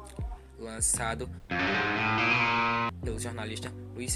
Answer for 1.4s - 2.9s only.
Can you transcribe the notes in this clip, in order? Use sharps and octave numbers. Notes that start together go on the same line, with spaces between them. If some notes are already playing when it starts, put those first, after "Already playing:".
F2
F#2
G2
G#2
A2
A#2
B2
A#2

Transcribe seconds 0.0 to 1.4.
lançado